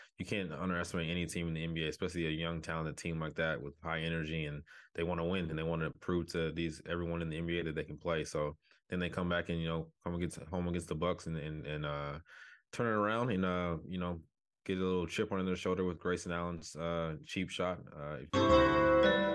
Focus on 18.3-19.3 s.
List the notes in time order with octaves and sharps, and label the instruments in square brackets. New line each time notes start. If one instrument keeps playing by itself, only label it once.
[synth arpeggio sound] G2 C3 A4 [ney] E4 [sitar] C5 [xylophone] C#6
[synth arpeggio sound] D2 [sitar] F#4 C5
[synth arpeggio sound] E3 G3 [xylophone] B4 D5